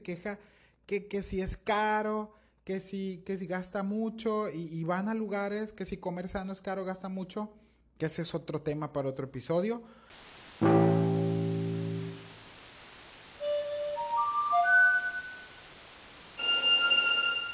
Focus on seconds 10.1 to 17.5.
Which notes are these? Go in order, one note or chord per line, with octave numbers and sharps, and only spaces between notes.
A2 E3 C#4 G4
D5
D5
A#5
D6
D6
F5
F#6
F6